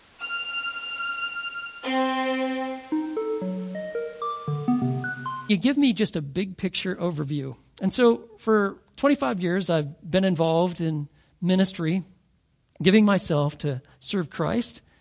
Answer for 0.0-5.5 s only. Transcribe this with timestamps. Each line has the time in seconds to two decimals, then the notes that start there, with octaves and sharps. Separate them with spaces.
0.20 F6
1.84 C4
2.92 D#4
3.17 A4
3.42 F#3
3.75 D#5
3.95 A#4
4.22 D6
4.48 D3
4.68 B3
4.82 C3
5.04 F#6
5.26 C6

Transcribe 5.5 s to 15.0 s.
you give me just a big picture overview? And so, for 25 years, I've been involved in ministry, giving myself to serve Christ